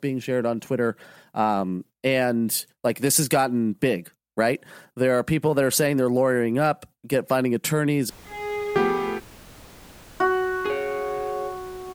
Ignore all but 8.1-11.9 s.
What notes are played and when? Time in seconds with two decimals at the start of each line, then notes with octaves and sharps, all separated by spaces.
8.28 G#4
8.76 F3 A3 B3 G4
10.20 F#4
10.65 G#4 C#5